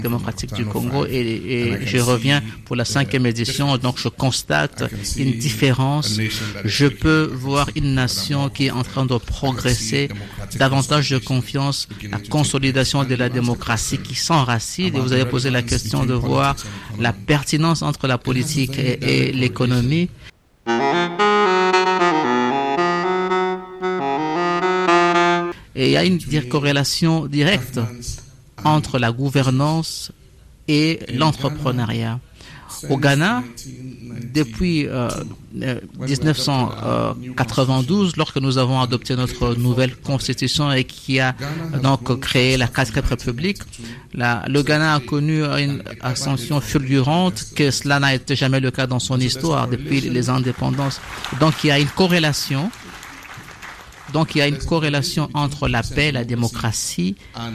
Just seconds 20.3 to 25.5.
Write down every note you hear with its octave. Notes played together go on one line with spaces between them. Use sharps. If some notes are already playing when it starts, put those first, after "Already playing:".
A#2
C#3
F3
G#3
F#3
F#3
F#3
F3
D#3
B2
C#3
F3
F#3
F#3
F#3
C#3
D#3
F3
F#3
F3
F3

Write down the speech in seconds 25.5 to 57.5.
Et il y a une corrélation directe entre la gouvernance et l'entrepreneuriat. Au Ghana, depuis euh, euh, 1992, lorsque nous avons adopté notre nouvelle constitution et qui a euh, donc créé la quatrième république, le Ghana a connu une ascension fulgurante que cela n'a été jamais le cas dans son histoire depuis les indépendances. Donc il y a une corrélation. Donc il y a une corrélation entre la paix, la démocratie